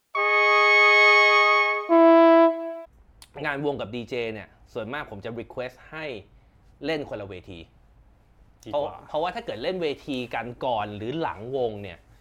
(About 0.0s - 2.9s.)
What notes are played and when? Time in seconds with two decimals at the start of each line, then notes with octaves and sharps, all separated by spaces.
0.16 G#4 D#5 C#6
1.90 E4